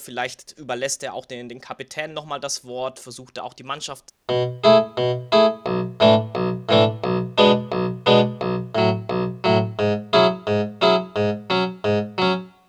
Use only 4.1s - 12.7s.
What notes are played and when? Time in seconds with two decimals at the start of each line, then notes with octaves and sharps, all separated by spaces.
4.29 B2
4.64 A3 E4 G#4
4.97 B2
5.32 A3 E4 G#4
5.66 B1
6.00 A2 E3 A3 D4
6.35 B1
6.69 A2 E3 A3 D4
7.04 B1
7.38 B2 G#3 B3 D4
7.72 B1
8.06 B2 G#3 B3 D4
8.41 B1
8.75 A2 F#3
9.10 B1
9.44 A2 F#3
9.79 G#2
10.13 F#3 C#4 E4 G#4
10.47 G#2
10.81 F#3 C#4 E4 G#4
11.16 G#2
11.50 F#3 C#4
11.84 G#2
12.18 F#3 C#4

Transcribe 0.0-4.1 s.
Vielleicht überlässt er auch den, den Kapitän nochmal das Wort, versucht er auch die Mannschaft